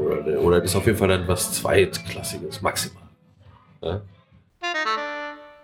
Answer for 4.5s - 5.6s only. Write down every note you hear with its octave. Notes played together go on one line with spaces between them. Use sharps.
F4
D#4
A3
D4